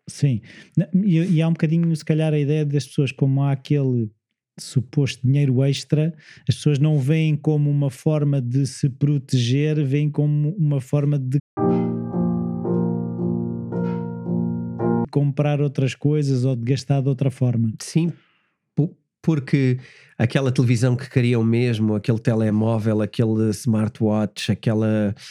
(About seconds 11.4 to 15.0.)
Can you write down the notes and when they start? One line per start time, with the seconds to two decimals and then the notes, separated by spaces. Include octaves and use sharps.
11.57 A#2 F3 D#4 G4
12.11 A#2 F3
12.64 A#2 F3 F4 A#4
13.19 A#2 F3
13.72 A#2 F3 F4 A#4
14.26 A#2 F3
14.79 A#2 F3 F4 A#4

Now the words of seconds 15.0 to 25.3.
comprar outras coisas ou de gastar de outra forma. Sim, porque aquela televisão que queriam mesmo, aquele telemóvel, aquele smartwatch, aquela